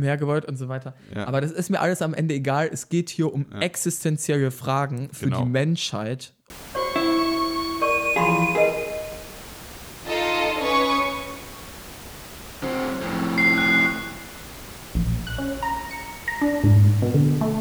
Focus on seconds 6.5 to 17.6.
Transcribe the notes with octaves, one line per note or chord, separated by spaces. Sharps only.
F#4 C5 C#5 C#6
E4
A#4 D5 C#6 D#7
E3 F3 G#4 F5 B5 C6
G#4 A#4 B4 D#5
D#4 F4 A4 D#5
C#4 B4 C#5 C#6 D#6
F#3 C4
F2 A2
F#6 C7
F#6
A#1
F#6
C#4
A#5
C#7
A#5
D4
G#2
B2
D3
A3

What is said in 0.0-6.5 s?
mehr gewollt und so weiter. Ja. Aber das ist mir alles am Ende egal. Es geht hier um existenzielle Fragen für Genau. die Menschheit